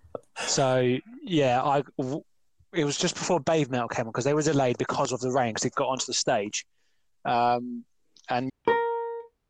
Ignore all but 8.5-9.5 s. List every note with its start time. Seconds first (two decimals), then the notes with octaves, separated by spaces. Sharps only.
8.68 A#4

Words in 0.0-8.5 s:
so yeah, I it was just before Babymetal came on because they were delayed because of the rain because it got onto the stage. Um, and